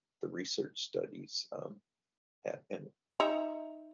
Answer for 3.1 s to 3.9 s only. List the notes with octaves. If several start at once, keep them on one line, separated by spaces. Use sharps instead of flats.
D#4 E5 A#5